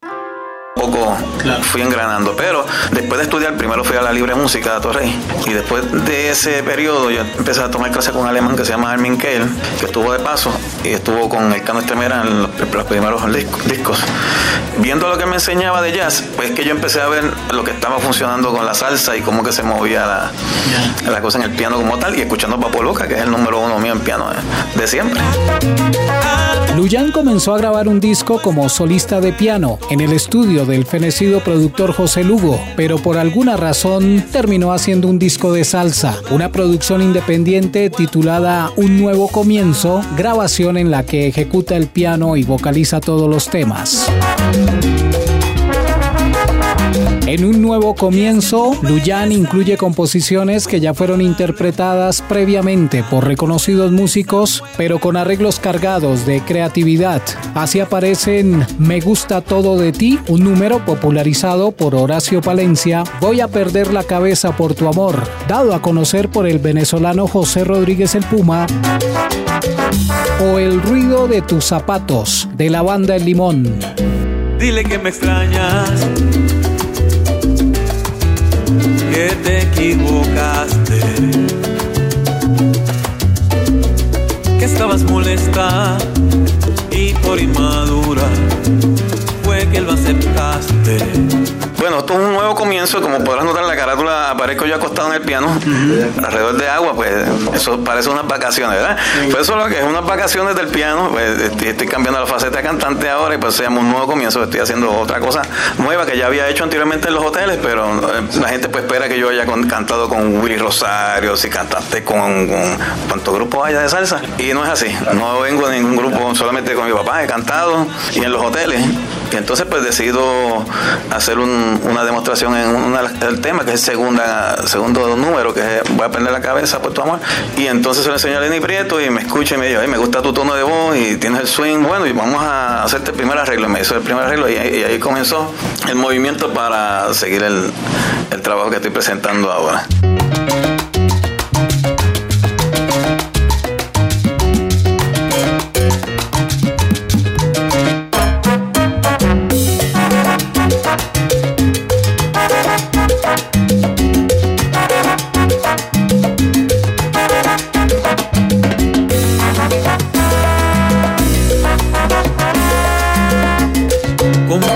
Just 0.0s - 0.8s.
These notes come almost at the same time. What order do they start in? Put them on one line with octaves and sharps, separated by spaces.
E4 F4 G4 C5